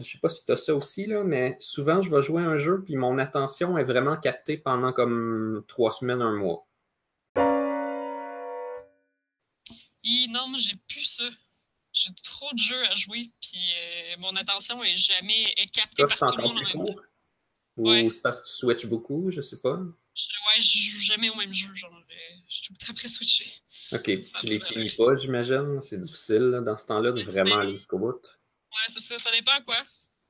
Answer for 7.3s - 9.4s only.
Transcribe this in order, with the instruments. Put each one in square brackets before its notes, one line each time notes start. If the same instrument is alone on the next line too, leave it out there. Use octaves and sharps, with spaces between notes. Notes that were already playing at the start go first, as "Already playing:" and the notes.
[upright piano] C#4 B4 D5 F5 A#5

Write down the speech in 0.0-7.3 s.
Je sais pas si tu as ça aussi, là, mais souvent je vais jouer à un jeu puis mon attention est vraiment captée pendant comme trois semaines, un mois.